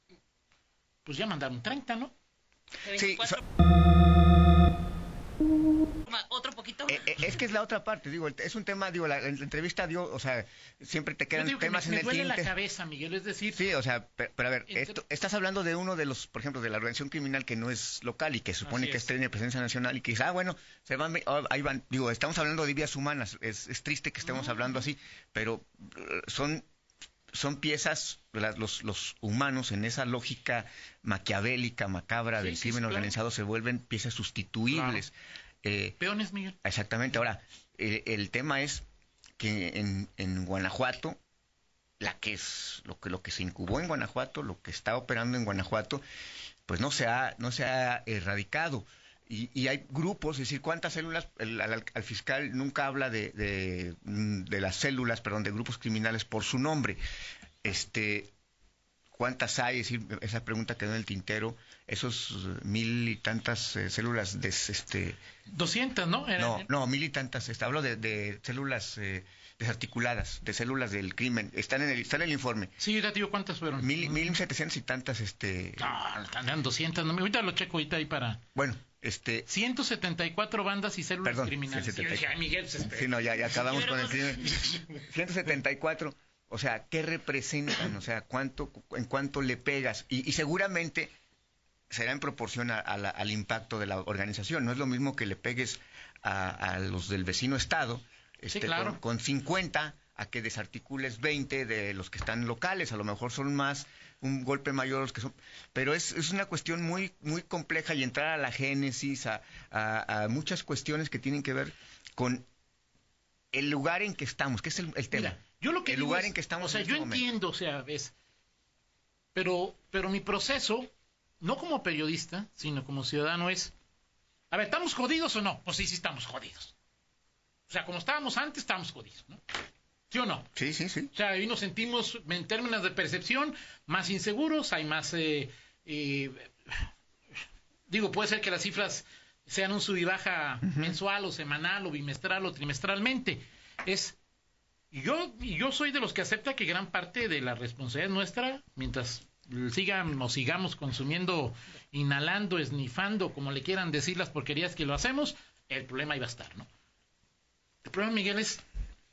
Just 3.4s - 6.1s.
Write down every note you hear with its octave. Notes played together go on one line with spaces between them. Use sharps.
D#2 E3 F3 F5 D#6 A6
D#4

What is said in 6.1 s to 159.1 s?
otro poquito eh, eh, es que es la otra parte, digo, es un tema, digo, la, entrevista dio, o sea, siempre te quedan temas en el duele la cabeza, Miguel, es decir... Sí, o sea, pero, a ver, esto, estás hablando de uno de los, por ejemplo, de la organización criminal que no es local y que supone que tiene presencia nacional y que dice, ah, bueno, se van, oh, ahí van, digo, estamos hablando de vidas humanas, es, es triste que estemos hablando así, pero eh, son son piezas, los, los, humanos en esa lógica maquiavélica, macabra del crimen organizado se vuelven piezas sustituibles. Eh, Peones, Miguel. Exactamente. Ahora, el tema es que en, en Guanajuato, la que es lo que, lo que se incubó en Guanajuato, lo que está operando en Guanajuato, pues no se ha, no se ha erradicado. Y, hay grupos, es decir, ¿cuántas células? al, fiscal nunca habla de, de, las células, perdón, de grupos criminales por su nombre. Este, ¿Cuántas hay? Es decir, esa pregunta quedó en el tintero. Esos mil y tantas eh, células de este. 200, ¿no? No, no, mil y tantas. Este, hablo de, células eh, desarticuladas, de células del crimen. Están en el, está en el informe. Sí, ya digo, ¿cuántas fueron? Mil, mil setecientos y tantas, este. No, están 200. No, ahorita lo checo ahorita ahí para. Bueno, este 174 bandas y células criminales. Miguel, sí, no, ya, ya acabamos con el crimen. 174. O sea, ¿qué representan? O sea, ¿cuánto, ¿en cuánto le pegas? Y, seguramente será en proporción al impacto de la organización. No es lo mismo que le pegues a, los del vecino estado este, con, con 50 a que desarticules 20 de los que están locales, a lo mejor son más, un golpe mayor los que son, pero es, es una cuestión muy, muy compleja y entrar a la génesis, a, a, muchas cuestiones que tienen que ver con el lugar en que estamos, que es el, tema. yo lo que el lugar en que estamos. O sea, yo este entiendo, o sea, ves, pero, pero mi proceso, no como periodista, sino como ciudadano es, a ver, ¿estamos jodidos o no? Pues sí, sí estamos jodidos. O sea, como estábamos antes, estamos jodidos, ¿no? ¿Sí o no? Sí, sí, sí. O sea, ahí nos sentimos, en términos de percepción, más inseguros, hay más... Eh, eh, digo, puede ser que las cifras sean un sub y baja mensual o semanal o bimestral o trimestralmente. Es yo yo soy de los que acepta que gran parte de la responsabilidad nuestra, mientras sigamos sigamos consumiendo, inhalando, esnifando, como le quieran decir las porquerías que lo hacemos, el problema iba a estar, ¿no? El problema, Miguel, es